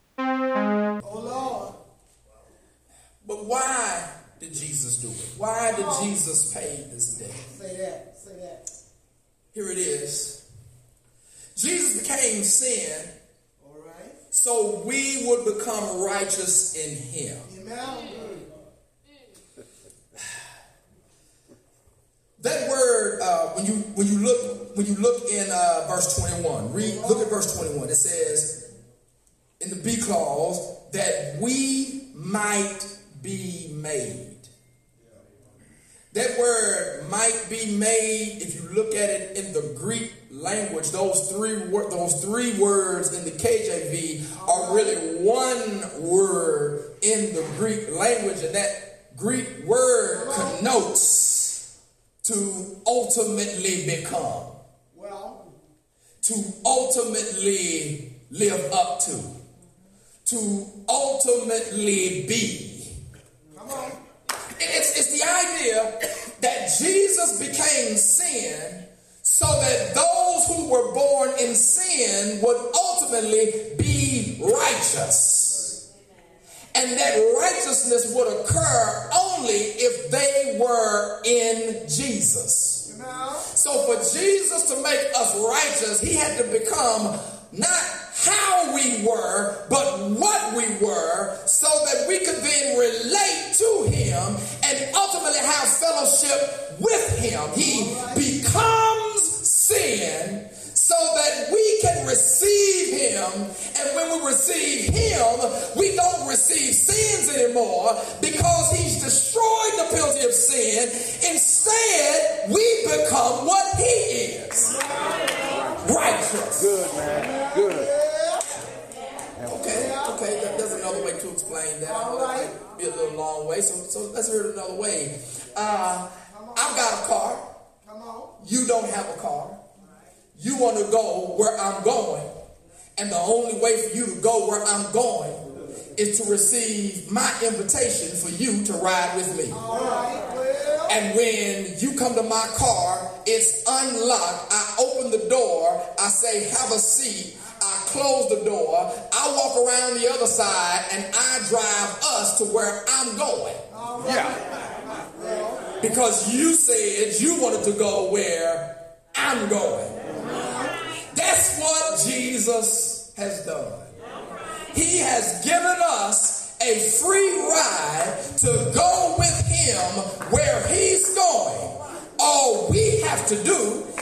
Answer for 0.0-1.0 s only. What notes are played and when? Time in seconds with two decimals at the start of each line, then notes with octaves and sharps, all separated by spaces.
0.18 C4
0.55 G#3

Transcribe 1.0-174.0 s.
Oh, Lord. But why did Jesus do it? Why did Jesus pay this debt? Say that. Say that. Here it is. Jesus became sin All right. so we would become righteous in him. Amen. That word, uh, when you when you look when you look in uh, verse twenty one, read look at verse twenty one. It says in the B clause that we might be made. That word might be made. If you look at it in the Greek language, those three those three words in the KJV are really one word in the Greek language, and that Greek word connotes to ultimately become, to ultimately live up to, to ultimately be. It's, it's the idea that Jesus became sin so that those who were born in sin would ultimately be righteous. And that righteousness would occur only if they were in Jesus. So for Jesus to make us righteous, he had to become not how we were, but what we were, so that we could then relate to him and ultimately have fellowship with him. He becomes sin so that we can receive him. And when we receive him, we don't receive sins anymore because he's destroyed the penalty of sin. Instead, we become what he is righteous. Good, man. Good. Okay, there's another way to explain that. That might be a little long way, so, so let's hear it another way. Uh, I've got a car. Come on. You don't have a car. You want to go where I'm going. And the only way for you to go where I'm going is to receive my invitation for you to ride with me. All right. And when you come to my car, it's unlocked. I open the door. I say, have a seat. Close the door. I walk around the other side and I drive us to where I'm going. right. Yeah. Because you said you wanted to go where I'm going. That's what Jesus has done. He has given us a free ride to go with him where he's going. All we have to do